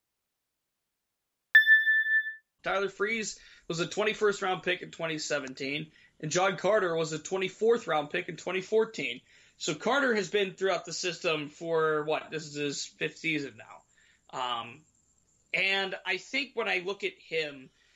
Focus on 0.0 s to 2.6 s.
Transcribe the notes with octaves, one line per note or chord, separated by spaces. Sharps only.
A6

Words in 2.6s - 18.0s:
Tyler Friis was a 21st round pick in 2017, and Jodd Carter was a 24th round pick in 2014. So Carter has been throughout the system for what? This is his fifth season now. Um, and I think when I look at him,